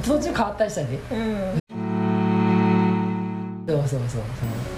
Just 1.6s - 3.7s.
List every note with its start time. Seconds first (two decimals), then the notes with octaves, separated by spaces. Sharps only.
1.74 A2 F#3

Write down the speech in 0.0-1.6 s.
途中変わったりしたね、うん。